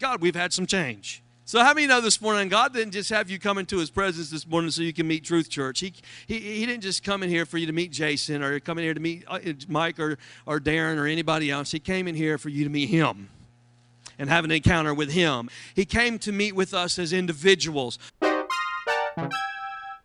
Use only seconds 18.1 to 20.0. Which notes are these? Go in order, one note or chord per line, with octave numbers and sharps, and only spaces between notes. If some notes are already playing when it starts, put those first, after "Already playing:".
D#4 F#4 G4 C5 D5 D#5
C6 D#6 F6 A#6
A#4 D5 F#5 G5 A5 A#5
C#3 E3
G5 E6 G#6